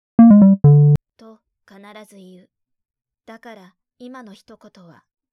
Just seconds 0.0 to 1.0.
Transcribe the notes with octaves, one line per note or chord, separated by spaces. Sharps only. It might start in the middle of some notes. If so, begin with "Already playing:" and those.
A#3
G#3
G3
D3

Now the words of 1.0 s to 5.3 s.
と必ず言う。だから今の一言は、